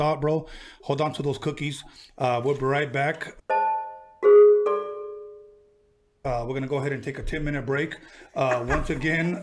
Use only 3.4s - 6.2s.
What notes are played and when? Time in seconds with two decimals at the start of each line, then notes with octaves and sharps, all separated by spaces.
3.50 C5 D#5 A5
4.23 F#4 G#4 C5
4.66 A4 D5 C6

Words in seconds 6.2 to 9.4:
Uh, we're gonna go ahead and take a 10 minute break. Uh, once again,